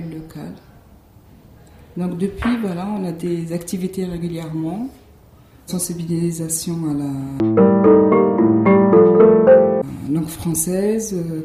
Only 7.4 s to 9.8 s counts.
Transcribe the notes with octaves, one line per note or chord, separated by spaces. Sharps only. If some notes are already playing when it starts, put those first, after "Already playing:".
Already playing: A2
G3 A#4
D#4 A4
A#3 G4
A2 F4
G3 G4
F3 A4
A4
A3 A#4
G4 C5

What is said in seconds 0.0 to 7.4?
le local. Donc depuis, voilà, on a des activités régulièrement. Sensibilisation à la